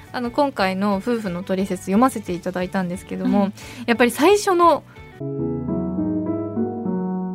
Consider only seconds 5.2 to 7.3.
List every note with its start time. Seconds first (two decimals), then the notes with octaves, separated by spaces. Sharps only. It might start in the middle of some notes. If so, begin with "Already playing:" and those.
Already playing: C#3 E4
5.39 E2
5.68 F#3 E4
5.97 G#2 D#4
6.26 G#2 E4
6.56 A#3 F#4
6.85 F#3